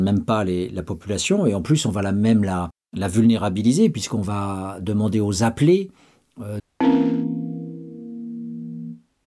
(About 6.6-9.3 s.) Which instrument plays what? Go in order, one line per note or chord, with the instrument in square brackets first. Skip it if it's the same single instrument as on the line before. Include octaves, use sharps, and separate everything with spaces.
[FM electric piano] E3 A#3 [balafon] C4 C#4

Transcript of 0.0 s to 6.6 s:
même pas la population, et en plus on va la même la, vulnérabiliser puisqu'on va demander aux appelés euh,